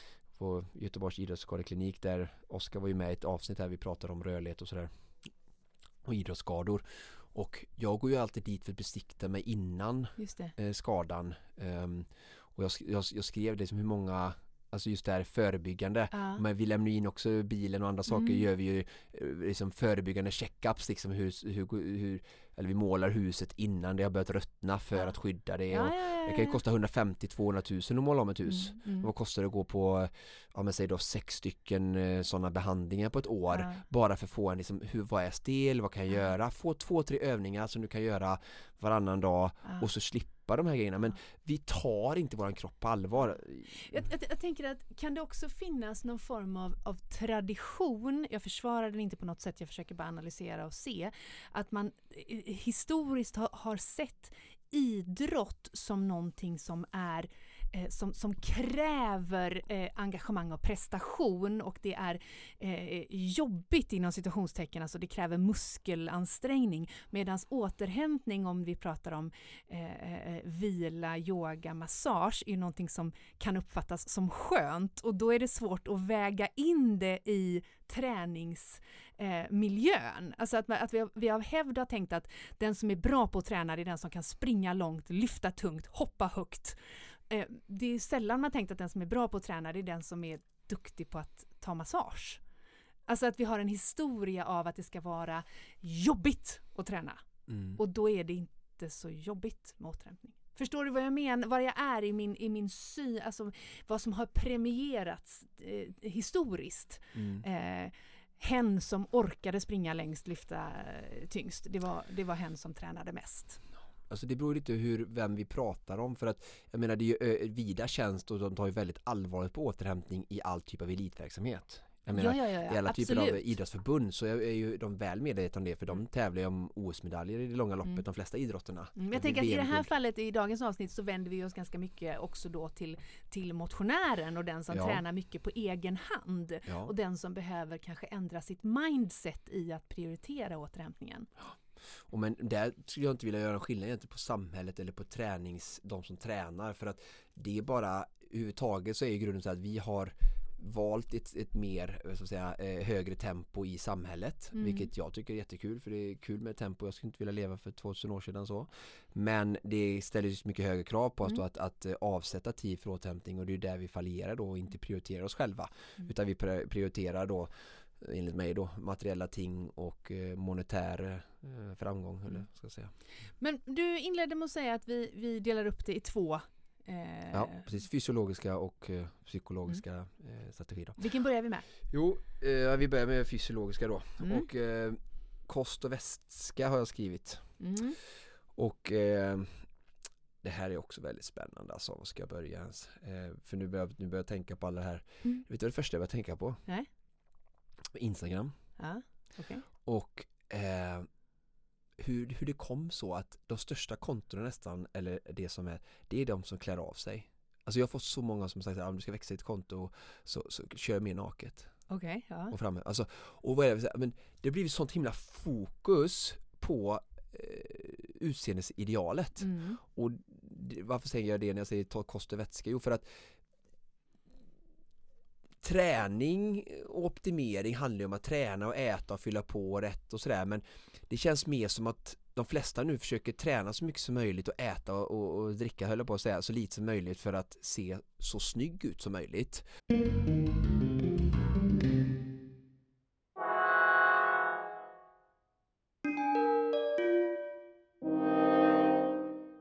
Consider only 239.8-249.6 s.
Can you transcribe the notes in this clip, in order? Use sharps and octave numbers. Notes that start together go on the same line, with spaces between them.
A#3
F#1
D#3
G#1
C#2
C3
F3
C#2
A#1
G3
D2
C3
E3 F3 G#3 F#4
D4
G#5
A#4
D5
F4
G2 D#3 C4 D#4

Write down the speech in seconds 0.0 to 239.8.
på Göteborgs idrottsskadeklinik där Oskar var ju med i ett avsnitt här vi pratade om rörlighet och sådär och idrottsskador och jag går ju alltid dit för att besikta mig innan eh, skadan Ehm, och jag, jag, jag skrev det som hur många Alltså just det här förebyggande. Ja. Men vi lämnar in också bilen och andra saker Mm. gör vi ju eh, liksom förebyggande checkups liksom hur, hur, hur eller vi målar huset innan det har börjat ruttna för Ja. att skydda det. Ja, ja, det kan ju kosta 150-200 tusen att måla om ett hus. Mm, mm. Vad kostar det att gå på, ja men säg då sex stycken sådana behandlingar på ett år bara för att få en liksom, hur, vad är stel, vad kan jag Ja. göra? Få två, tre övningar som du kan göra varannan dag och så slippa de här grejerna men vi tar inte våran kropp på allvar. Jag, jag, jag tänker att kan det också finnas någon form av, av tradition, jag försvarar den inte på något sätt, jag försöker bara analysera och se, att man eh, historiskt har, har sett idrott som någonting som är eh, som, som kräver eh, engagemang och prestation och det är eh, jobbigt inom situationstecken, alltså det kräver muskelansträngning medan återhämtning om vi pratar om eh, eh, vila, yoga, massage är någonting som kan uppfattas som skönt och då är det svårt att väga in det i träningsmiljön. Eh, alltså att, att vi, vi av hävd har tänkt att den som är bra på att träna är den som kan springa långt, lyfta tungt, hoppa högt. Eh, det är sällan man tänkt att den som är bra på att träna är den som är duktig på att ta massage. Alltså att vi har en historia av att det ska vara jobbigt att träna. Mm. Och då är det inte så jobbigt med återhämtning. Förstår du vad jag menar? Vad jag är i min, i min syn, alltså vad som har premierats eh, historiskt. Mm. Eh, hen som orkade springa längst, lyfta eh, tyngst, det var, det var hen som tränade mest. Alltså det beror lite hur, vem vi pratar om för att jag menar det är ju vida tjänst och de tar ju väldigt allvarligt på återhämtning i all typ av elitverksamhet. Jag menar, ja, ja, ja, i alla typer av absolut. idrottsförbund så är ju de väl medvetna om det för de tävlar ju om OS-medaljer i det långa loppet, Mm. de flesta idrotterna. Mm, Det Jag tänker att i det här fallet i dagens avsnitt så vänder vi oss ganska mycket också då till, till motionären och den som tränar mycket på egen hand och den som behöver kanske ändra sitt mindset i att prioritera återhämtningen. Och men där skulle jag inte vilja göra en skillnad egentligen på samhället eller på tränings, de som tränar för att det är bara överhuvudtaget så är ju grunden så att vi har valt ett, ett mer ska jag säga, eh, högre tempo i samhället Mm. vilket jag tycker är jättekul för det är kul med tempo jag skulle inte vilja leva för 2000 år sedan så men det ställer ju så mycket högre krav på oss Mm. då att, att eh, avsätta tid för återhämtning och det är där vi fallerar då och inte prioriterar oss själva Mm. utan vi pri- prioriterar då enligt mig då materiella ting och eh, monetär eh, framgång eller Mm. vad ska säga. Men du inledde med att säga att vi, vi delar upp det i två. Eh, Ja, precis. Fysiologiska och eh, psykologiska eh, strategier då. Vilken börjar vi med? Jo, eh, vi börjar med fysiologiska då. Mm. Och kost och vätska har jag skrivit. Mm. Och det här är också väldigt spännande alltså. Var ska jag börja ens? Eh, för nu börjar, nu börjar jag tänka på alla det här. Mm. Vet du vad det första jag börjar tänka på? Nej. Instagram. Ja, okej. Och eh, hur, hur det kom så att de största kontona nästan, eller det som är, det är de som klär av sig. Alltså jag har fått så många som sagt att om du ska växa ditt konto så, så kör mer naket Okej, ja. och framme. Alltså, och vad är det, men det blivit sånt himla fokus på eh, utseendesidealet. Mm. Och varför säger jag det när jag säger ta kost och vätska? Jo för att träning och optimering handlar ju om att träna och äta och fylla på rätt och sådär men det känns mer som att de flesta nu försöker träna så mycket som möjligt och äta och, och, och dricka höll jag på att säga så lite som möjligt för att se så snygg ut som möjligt